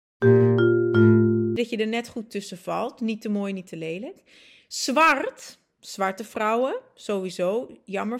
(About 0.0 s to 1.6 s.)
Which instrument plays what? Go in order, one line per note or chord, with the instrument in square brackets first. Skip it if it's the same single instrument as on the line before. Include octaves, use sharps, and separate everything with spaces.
[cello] A#2 [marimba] G4
[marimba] F4
[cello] A2 [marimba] F4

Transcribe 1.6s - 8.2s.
dat je er net goed tussen valt, niet te mooi, niet te lelijk. Zwart, zwarte vrouwen, sowieso, jammer